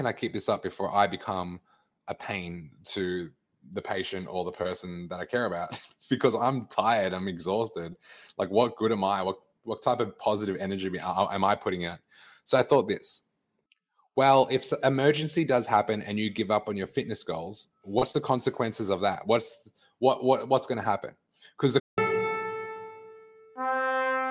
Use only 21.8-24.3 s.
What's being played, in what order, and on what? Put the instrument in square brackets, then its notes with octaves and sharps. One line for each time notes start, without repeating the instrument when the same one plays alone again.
[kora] A4
[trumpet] C4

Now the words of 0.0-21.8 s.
I keep this up before I become a pain to the patient or the person that I care about? because I'm tired, I'm exhausted. Like what good am I? What what type of positive energy am I putting out? So I thought this. Well, if emergency does happen and you give up on your fitness goals, what's the consequences of that? What's what what what's going to happen? Because the